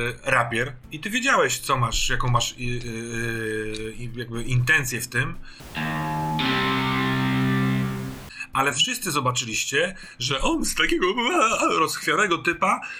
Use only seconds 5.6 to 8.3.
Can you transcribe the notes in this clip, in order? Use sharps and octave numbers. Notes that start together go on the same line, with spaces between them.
D#2
C3 G3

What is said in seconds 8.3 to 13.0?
ale wszyscy zobaczyliście, że on z takiego rozchwianego typa